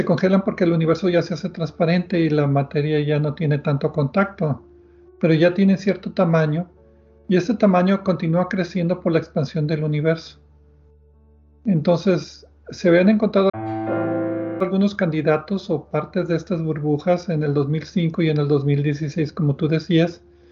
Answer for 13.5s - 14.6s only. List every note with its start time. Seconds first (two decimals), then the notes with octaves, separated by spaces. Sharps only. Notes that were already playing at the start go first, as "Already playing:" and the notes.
13.53 A2
13.86 E3 G3 C4 F4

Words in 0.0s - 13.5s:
congelan porque el universo ya se hace transparente y la materia ya no tiene tanto contacto, pero ya tiene cierto tamaño y este tamaño continúa creciendo por la expansión del universo. Entonces, se habían encontrado